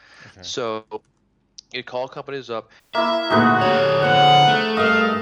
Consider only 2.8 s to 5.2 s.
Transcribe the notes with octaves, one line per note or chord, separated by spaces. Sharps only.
A#3 E4 E5
D2 A#2 D#4 F#4 G#4 B4
D3 G4 C#5
F3 B3 F#5
A3
G2 A#4 D#5 F5